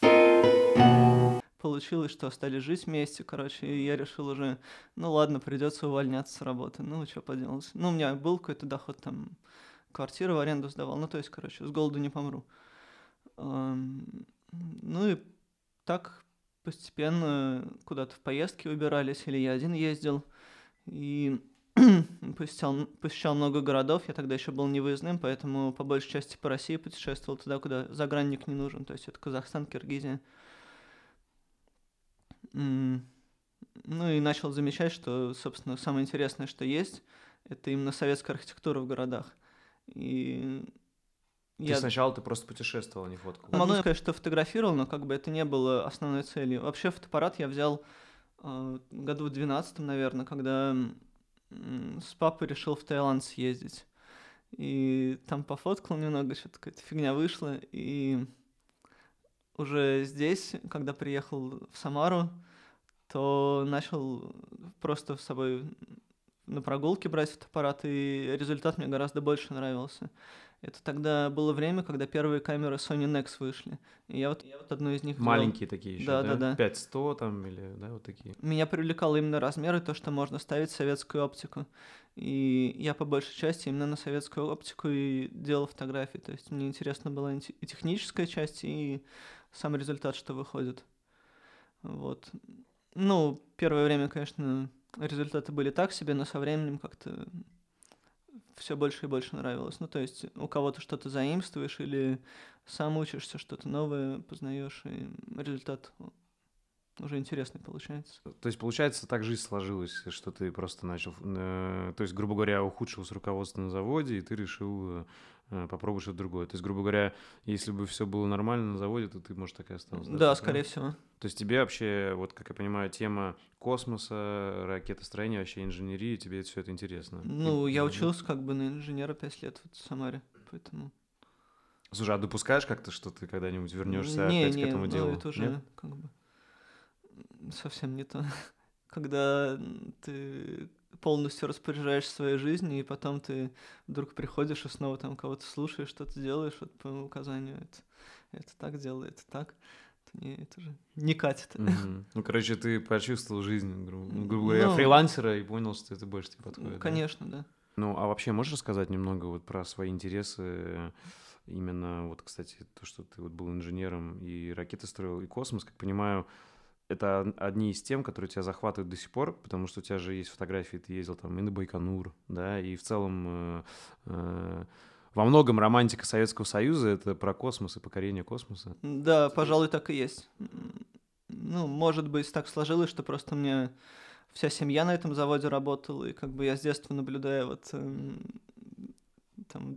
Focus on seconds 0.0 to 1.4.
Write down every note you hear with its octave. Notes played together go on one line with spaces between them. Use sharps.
C4 F4 A4 A#4 D#5
B4
D#2 B2 F#5